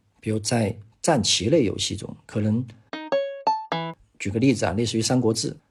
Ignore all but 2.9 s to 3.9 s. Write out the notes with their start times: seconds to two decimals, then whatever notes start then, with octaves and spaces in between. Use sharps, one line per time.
2.93 D#4
3.12 C#5
3.47 A5
3.72 E3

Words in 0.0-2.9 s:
比如在战棋类游戏中，可能